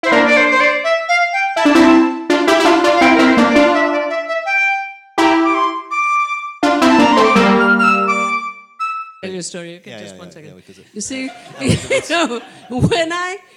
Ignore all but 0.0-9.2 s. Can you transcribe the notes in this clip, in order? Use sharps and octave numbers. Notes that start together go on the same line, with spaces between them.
E4 C5
A#3 D4 A#4
D5
C5
C5
D5
E5
F5
G5
E4 A5
D4
C4 E4
D4 F4
E4 G4
E4
D4 F4
D4 F4
F5
C4 E4 G5
C4 E4 A#4
C5
A#3 D4
D5
D4 F4
E5
D5
E5
E5
G5
E4 G4 A#5
D6
C6
D6
D4 F4
C4 E4
A5
A#3 D4 A#5
A3 C4 C6
D6
G3 A#3 E6
F6
F6
E6
D6
E6